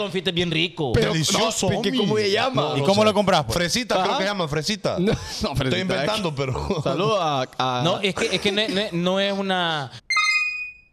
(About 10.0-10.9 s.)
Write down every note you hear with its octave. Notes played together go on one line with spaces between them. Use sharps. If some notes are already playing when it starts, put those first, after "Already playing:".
C7
D#6
C7
D#7